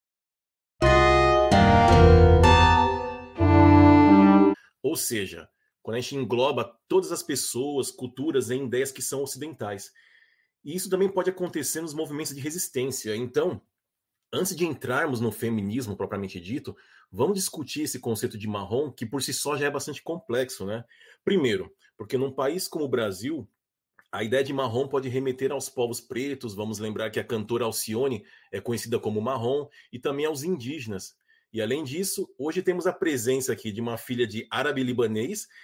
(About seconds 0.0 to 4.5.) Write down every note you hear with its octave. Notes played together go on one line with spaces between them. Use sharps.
C2 F4 F#4 G#4 D#5 C6 A6
D#1 F#2 D#3 G3 A#3 D4 F4 F5
F#1 E2 C3 E3 B3 F4 A#4 C5
B3 G4 C5 A5 A#5
F#2 D3 D4 E4
G3 D#4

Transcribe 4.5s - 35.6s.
Ou seja, quando a gente engloba todas as pessoas, culturas em ideias que são ocidentais. E isso também pode acontecer nos movimentos de resistência. Então, antes de entrarmos no feminismo propriamente dito, vamos discutir esse conceito de marrom, que por si só já é bastante complexo, né? Primeiro, porque num país como o Brasil, a ideia de marrom pode remeter aos povos pretos, vamos lembrar que a cantora Alcione é conhecida como marrom, e também aos indígenas. E além disso, hoje temos a presença aqui de uma filha de árabe-libanês